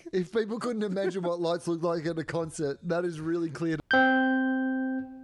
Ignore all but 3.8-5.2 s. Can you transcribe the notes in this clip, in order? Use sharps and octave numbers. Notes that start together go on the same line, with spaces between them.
C4 G6